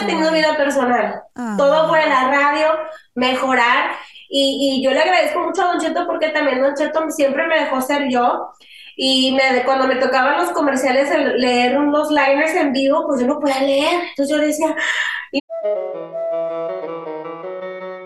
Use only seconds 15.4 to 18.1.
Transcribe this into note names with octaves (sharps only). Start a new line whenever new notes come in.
E5
G#3 D#5
F#3 C#5
E3
E5
E3
E3
F#3
D#3
E3
D#3
E3
F#3
F#3
F#3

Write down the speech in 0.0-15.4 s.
he tenido vida personal. Ah. Todo fue la radio, mejorar. Y, yo le agradezco mucho a Don Cheto porque también Don Cheto siempre me dejó ser yo. Y me, cuando me tocaban los comerciales leer unos liners en vivo, pues yo no podía leer. Entonces yo decía, y